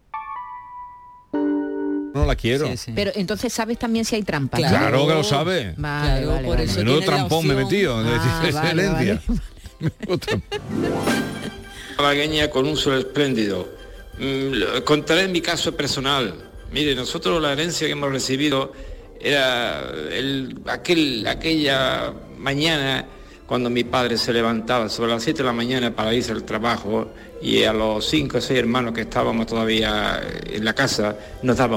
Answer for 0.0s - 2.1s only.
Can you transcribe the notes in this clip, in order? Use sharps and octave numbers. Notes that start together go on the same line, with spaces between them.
A5 C#6 D6
B5
D4 G4 A4 A#5 F#6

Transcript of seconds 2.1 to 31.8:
no la quiero. Sí, sí. Pero entonces sabes también si hay trampas. ¿no? Claro que lo sabe. Vale, Claro, vale, por vale. eso Menudo trampón me he metido. Ah, excelencia. Malagueña con un sol espléndido. Mm, Contaré mi caso personal. Mire, nosotros la herencia que hemos recibido era el, aquel, aquella mañana cuando mi padre se levantaba sobre las 7 de la mañana para irse al trabajo y a los 5 o 6 hermanos que estábamos todavía en la casa nos daba